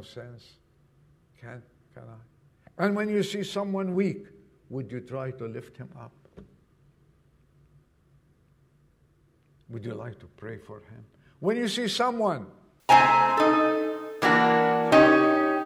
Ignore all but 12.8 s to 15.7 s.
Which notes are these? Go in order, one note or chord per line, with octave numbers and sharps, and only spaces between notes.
A3 C4 E4 C5 G#5 A#5
D#4 A4
E3 A#3 D4 F#4
C#4 D#4 G4 C#5